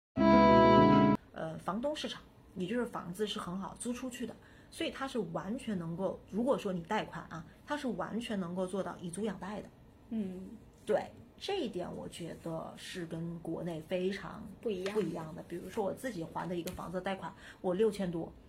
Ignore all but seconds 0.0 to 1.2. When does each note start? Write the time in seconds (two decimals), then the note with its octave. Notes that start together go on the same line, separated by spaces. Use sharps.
0.17 C#2 E4
0.33 B3
0.48 B2
0.63 G#3
0.77 D3
0.93 C#4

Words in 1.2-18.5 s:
呃房东市场，也就是房子是很好租出去的，所以它是完全能够，如果说你贷款啊，它是完全能够做到以租养贷的。嗯，对这一点，我觉得是跟国内非常不一样不一样的。比如说我自己还的一个房子贷款，我六千多